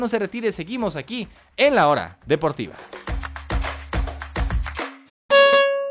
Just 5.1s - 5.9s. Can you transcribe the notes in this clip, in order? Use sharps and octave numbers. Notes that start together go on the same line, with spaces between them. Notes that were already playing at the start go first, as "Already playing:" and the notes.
C#5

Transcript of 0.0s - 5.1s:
No se retire, seguimos aquí en la hora deportiva.